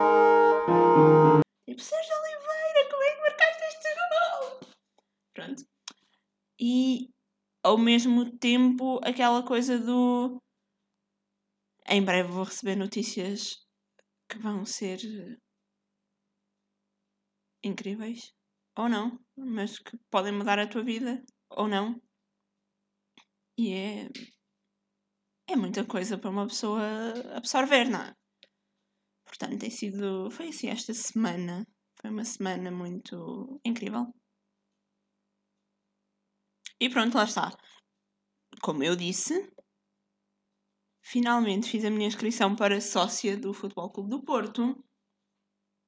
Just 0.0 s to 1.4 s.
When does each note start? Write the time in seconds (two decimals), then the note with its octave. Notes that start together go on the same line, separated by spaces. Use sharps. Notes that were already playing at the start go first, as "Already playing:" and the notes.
Already playing: G#3 D#4 A#4
0.68 F3 G#3 D#4 A#4
0.96 D#3
1.25 D3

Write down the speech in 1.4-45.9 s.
Tipo, Sérgio Oliveira, como é que marcaste este gol? Pronto. E ao mesmo tempo aquela coisa do em breve vou receber notícias que vão ser incríveis ou não, mas que podem mudar a tua vida ou não. E é é muita coisa para uma pessoa absorver, não é? Portanto, tem sido. Foi assim esta semana. Foi uma semana muito incrível. E pronto, lá está. Como eu disse, finalmente fiz a minha inscrição para sócia do Futebol Clube do Porto.